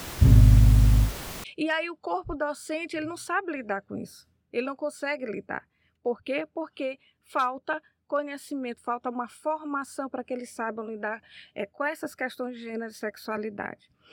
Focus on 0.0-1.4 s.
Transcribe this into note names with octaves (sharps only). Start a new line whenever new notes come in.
G#1 B2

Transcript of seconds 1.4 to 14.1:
E aí o corpo docente ele não sabe lidar com isso. Ele não consegue lidar. Por quê? Porque falta conhecimento, falta uma formação para que eles saibam lidar é, com essas questões de gênero e sexualidade.